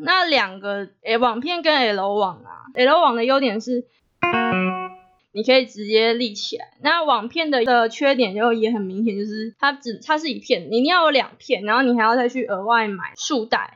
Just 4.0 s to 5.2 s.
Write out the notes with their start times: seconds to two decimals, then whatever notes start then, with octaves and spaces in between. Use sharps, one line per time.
4.23 F4
4.33 A#3 F#4
4.52 F#3